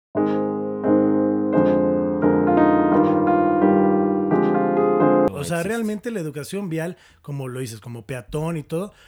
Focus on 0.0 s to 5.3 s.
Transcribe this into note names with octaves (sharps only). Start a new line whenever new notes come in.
G#2 D#3 G#3 C4
G#2 D#3 G#3 C4
F2 D3 G#3 C5
F2 D3 G#3 A#4
F4
D#4
G2 D#3 G3 F4
F4
G2 D#3 G3 G4
D3 F3 G#3 C4 G4
F4
G#4
D3 F3 G#3 C4 C5